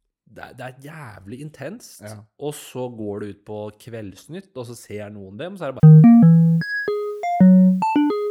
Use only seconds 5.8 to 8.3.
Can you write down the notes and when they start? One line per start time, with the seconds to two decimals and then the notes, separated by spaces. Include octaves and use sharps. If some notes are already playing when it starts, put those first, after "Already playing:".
5.83 D#3
6.04 A#3
6.23 E3
6.61 G#6
6.88 G#4
7.23 F5
7.41 F#3
7.82 A5
7.96 D4
8.10 G#4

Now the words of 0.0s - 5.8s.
det er, det er jævlig intenst. Ja. Og så går du ut på Kveldsnytt, og så ser noen dem, så er det